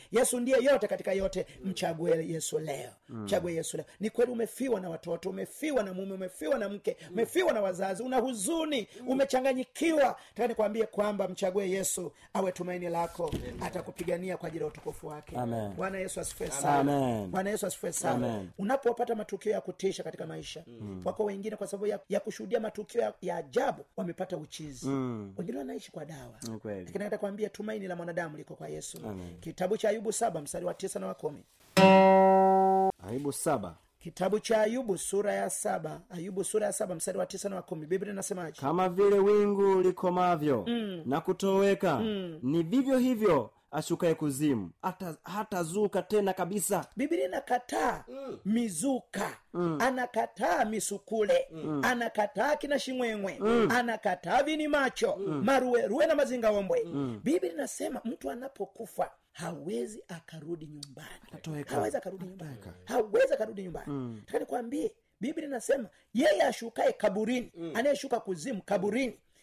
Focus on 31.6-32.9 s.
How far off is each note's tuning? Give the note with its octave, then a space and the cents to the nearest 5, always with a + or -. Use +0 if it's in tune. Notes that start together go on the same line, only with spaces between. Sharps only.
G3 -45